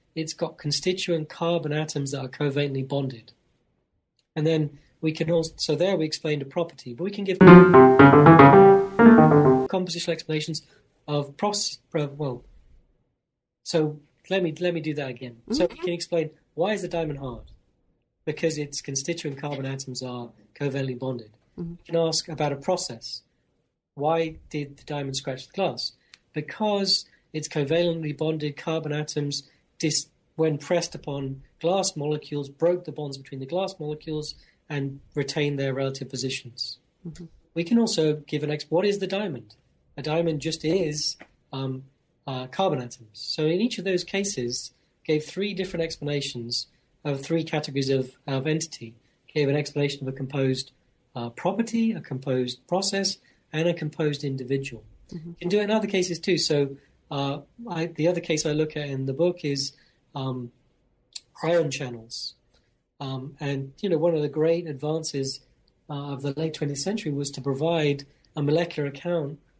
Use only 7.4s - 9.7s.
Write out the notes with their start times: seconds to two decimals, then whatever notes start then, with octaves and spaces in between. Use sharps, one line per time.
7.41 F#3
7.47 F3
7.74 C3
7.99 C#3
8.13 D3
8.26 E3
8.39 C#3
8.53 G3
8.99 A#3
9.06 A3
9.18 D#3
9.31 D3
9.45 C3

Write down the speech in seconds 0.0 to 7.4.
it's got constituent carbon atoms that are covalently bonded. And then we can also, so there we explained a property, but we can give